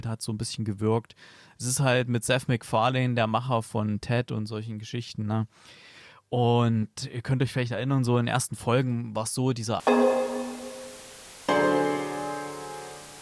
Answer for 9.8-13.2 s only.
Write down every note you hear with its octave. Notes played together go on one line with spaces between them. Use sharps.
B3 G#4 C5
D3 F#3 G#4 C5 D5 G7